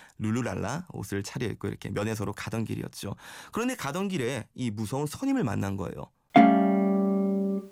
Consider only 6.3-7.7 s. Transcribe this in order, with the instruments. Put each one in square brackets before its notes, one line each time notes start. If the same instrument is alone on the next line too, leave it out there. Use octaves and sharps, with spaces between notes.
[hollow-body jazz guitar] G3 A3 C#4 F5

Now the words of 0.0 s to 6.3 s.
룰루랄라 옷을 차려입고 이렇게 면회소로 가던 길이었죠. 그런데 가던 길에 이 무서운 선임을 만난 거예요.